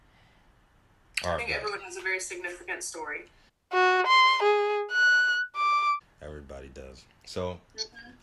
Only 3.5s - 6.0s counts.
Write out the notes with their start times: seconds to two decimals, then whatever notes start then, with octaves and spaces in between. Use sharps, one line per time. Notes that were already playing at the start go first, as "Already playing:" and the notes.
3.73 F#4
4.07 C6
4.43 G#4
4.92 F#6
5.56 D6